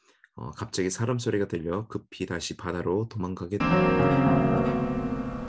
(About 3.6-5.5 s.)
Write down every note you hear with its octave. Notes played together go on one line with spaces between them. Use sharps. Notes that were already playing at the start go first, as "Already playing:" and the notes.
Already playing: E1 D3 A#3 C4
F#3
C#3
D2
B2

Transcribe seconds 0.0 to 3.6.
어, 갑자기 사람 소리가 들려 급히 다시 바다로 도망가게